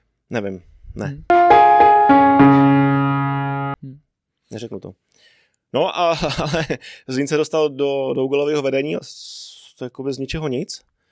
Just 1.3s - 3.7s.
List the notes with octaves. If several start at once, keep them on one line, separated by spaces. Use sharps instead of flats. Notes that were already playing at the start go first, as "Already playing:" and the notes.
Already playing: F4
G#4
G#4
C#4
C#3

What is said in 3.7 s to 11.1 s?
Hmm. Neřeknu to. No a ale Zlín se dostal do, do úgolového vedení a to jako bez ničeho nic.